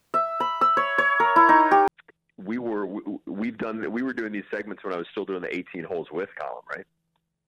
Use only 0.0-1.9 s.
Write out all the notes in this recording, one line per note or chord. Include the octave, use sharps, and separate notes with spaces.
E5
B5
E6
C#5
C#5
A#4
E4
D#4
G4